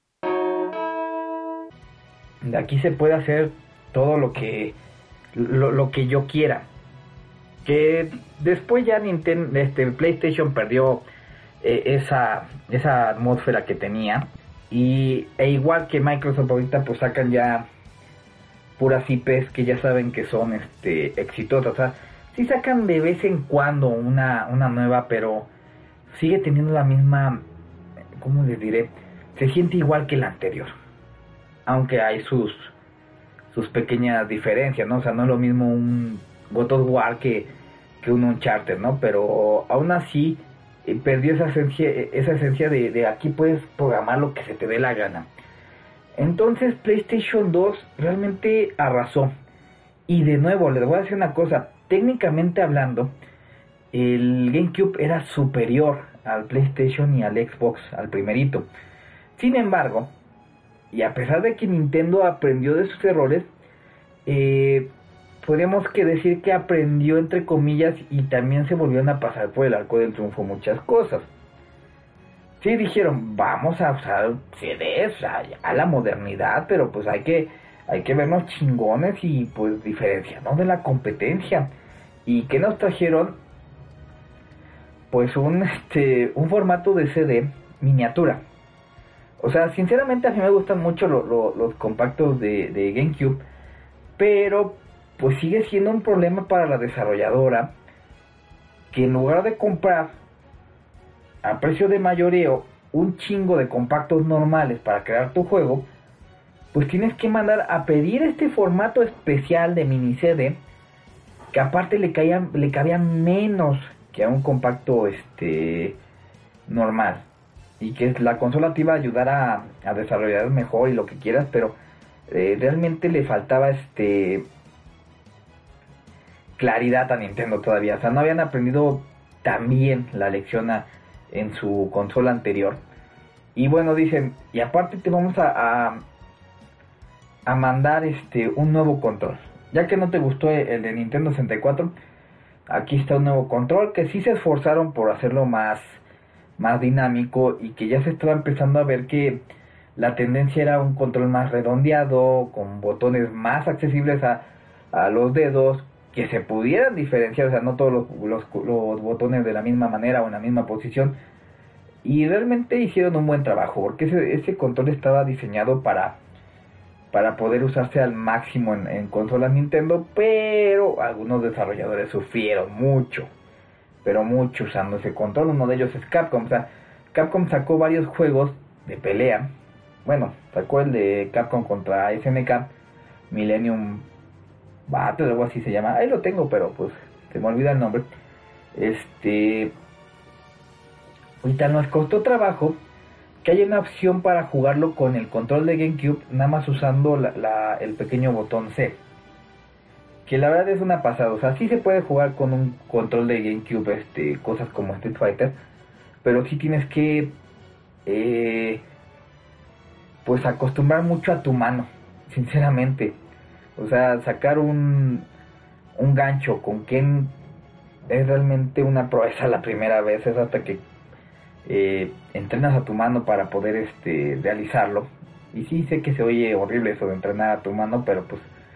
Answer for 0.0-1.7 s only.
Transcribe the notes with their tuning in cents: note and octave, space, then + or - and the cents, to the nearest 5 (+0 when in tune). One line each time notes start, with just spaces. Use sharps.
F#3 -25 D#4 +25 C#5 +0
E4 -25 A4 +0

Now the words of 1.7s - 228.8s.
De aquí se puede hacer todo lo que lo, que yo quiera. Que después ya Nintendo, este PlayStation perdió eh, esa, esa atmósfera que tenía. Y e igual que Microsoft ahorita pues sacan ya puras IPs que ya saben que son este exitosas. O sea, sacan de vez en cuando una, una nueva, pero sigue teniendo la misma, ¿cómo les diré? Se siente igual que la anterior. Aunque hay sus sus pequeñas diferencias, ¿no? O sea, no es lo mismo un God of War que, que un Uncharted, ¿no? Pero aún así perdió esa esencia, esa esencia de, aquí puedes programar lo que se te dé la gana. Entonces PlayStation 2 realmente arrasó. Y de nuevo, les voy a decir una cosa, técnicamente hablando, el GameCube era superior al PlayStation y al Xbox, al primerito. Sin embargo, y a pesar de que Nintendo aprendió de sus errores, eh, podemos que decir que aprendió entre comillas y también se volvieron a pasar por el arco del triunfo muchas cosas. Sí dijeron, vamos a usar CDs, a la modernidad, pero pues hay que, hay que vernos chingones y pues diferenciarnos de la competencia. ¿Y que nos trajeron? Pues un, este, un formato de CD miniatura. O sea, sinceramente a mí me gustan mucho los compactos de, de GameCube, pero pues sigue siendo un problema para la desarrolladora que en lugar de comprar a precio de mayoreo un chingo de compactos normales para crear tu juego, pues tienes que mandar a pedir este formato especial de mini CD que aparte le caía, le cabía menos que a un compacto este normal y que la consola te iba a ayudar a, a desarrollar mejor y lo que quieras pero eh, realmente le faltaba este claridad a Nintendo todavía. O sea no habían aprendido tan bien la lección en su consola anterior. Y bueno dicen y aparte te vamos a, a, a mandar este un nuevo control. Ya que no te gustó el de Nintendo 64, aquí está un nuevo control que sí se esforzaron por hacerlo más, más dinámico y que ya se estaba empezando a ver que la tendencia era un control más redondeado, con botones más accesibles a, a los dedos, que se pudieran diferenciar, o sea, no todos los, los, los, botones de la misma manera o en la misma posición. Y realmente hicieron un buen trabajo, porque ese, ese control estaba diseñado para para poder usarse al máximo en, consolas Nintendo, pero algunos desarrolladores sufrieron mucho, pero mucho usando ese control. Uno de ellos es Capcom. O sea, Capcom sacó varios juegos de pelea. Bueno, sacó el de Capcom contra SNK, Millennium Battle, algo así se llama. Ahí lo tengo, pero pues se me olvida el nombre. Este. Ahorita nos costó trabajo que hay una opción para jugarlo con el control de GameCube, nada más usando el pequeño botón C. Que la verdad es una pasada, o sea, sí se puede jugar con un control de GameCube, este, cosas como Street Fighter, pero sí tienes que, eh, pues acostumbrar mucho a tu mano, sinceramente. O sea, sacar un, un gancho con quien es realmente una proeza la primera vez, es hasta que eh, entrenas a tu mano para poder este, realizarlo. Y sí sé que se oye horrible eso de entrenar a tu mano, pero pues